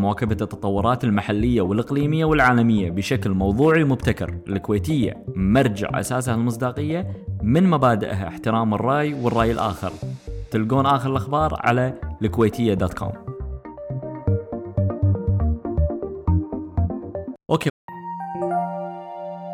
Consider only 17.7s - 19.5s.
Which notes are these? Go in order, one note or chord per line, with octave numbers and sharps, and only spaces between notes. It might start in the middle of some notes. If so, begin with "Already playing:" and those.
F3 A#5
G5
F3
D5
F5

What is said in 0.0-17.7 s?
مواكبة التطورات المحلية والإقليمية والعالمية بشكل موضوعي ومبتكر. الكويتية مرجع أساسها المصداقية من مبادئها احترام الرأي والرأي الآخر. تلقون آخر الأخبار على الكويتية dot com. okay